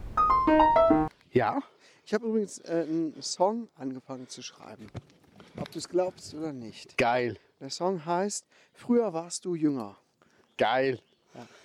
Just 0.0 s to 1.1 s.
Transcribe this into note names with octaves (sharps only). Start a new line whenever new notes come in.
D#6
C6
D#4
A#5
E5
D#3